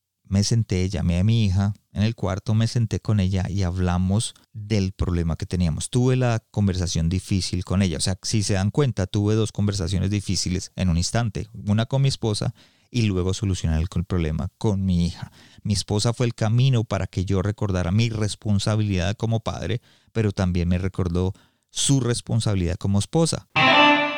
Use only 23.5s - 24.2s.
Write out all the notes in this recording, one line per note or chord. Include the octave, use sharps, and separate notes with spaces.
D#3
C4
E4
D4